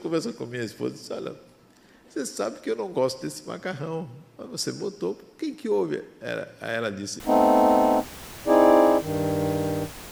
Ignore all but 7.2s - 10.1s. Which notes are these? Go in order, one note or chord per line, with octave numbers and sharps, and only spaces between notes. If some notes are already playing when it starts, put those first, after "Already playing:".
A3 B3 C4 D#4
C4 D#4 E4 G#4 D5
G2 D#3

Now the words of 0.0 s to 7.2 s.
converso com minha esposa e disse, olha, você sabe que eu não gosto desse macarrão, mas você botou, quem que houve? Aí ela disse,